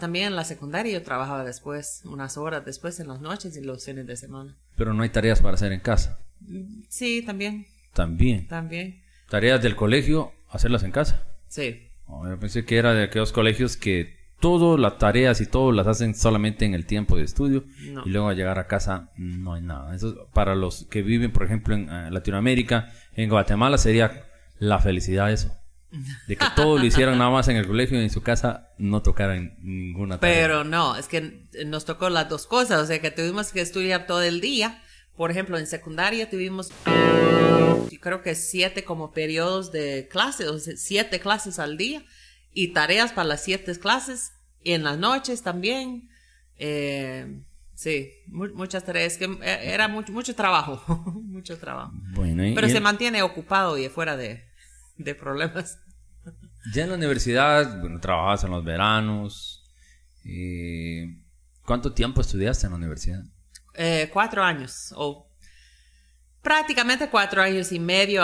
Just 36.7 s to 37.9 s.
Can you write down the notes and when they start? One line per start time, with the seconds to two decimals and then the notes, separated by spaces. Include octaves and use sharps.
36.87 A#1 E3